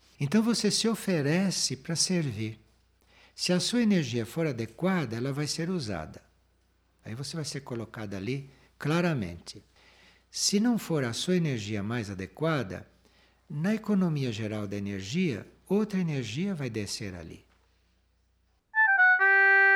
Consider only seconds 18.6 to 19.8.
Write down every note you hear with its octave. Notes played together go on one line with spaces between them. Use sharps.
A5
G5
F#5
G4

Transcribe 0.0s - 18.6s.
Então você se oferece para servir. Se a sua energia for adequada, ela vai ser usada. Aí você vai ser colocado ali claramente. Se não for a sua energia mais adequada, na economia geral da energia, outra energia vai descer ali.